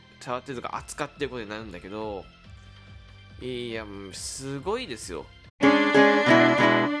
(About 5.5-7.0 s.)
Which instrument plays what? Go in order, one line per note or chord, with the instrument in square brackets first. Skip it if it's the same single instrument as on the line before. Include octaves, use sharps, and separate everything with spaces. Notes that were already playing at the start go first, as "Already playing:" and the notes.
[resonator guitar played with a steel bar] G#3 C#4 G#4 [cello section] D4
[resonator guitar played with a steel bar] G#3 C#4 G#4
B2 G#3 B3 E4
B2 G#3 B3 E4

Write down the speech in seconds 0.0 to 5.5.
触ってるとか扱ってることになるんだけどいやすごいですよ。